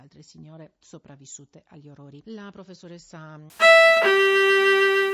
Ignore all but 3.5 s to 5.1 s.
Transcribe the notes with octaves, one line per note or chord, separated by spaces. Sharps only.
E5
G4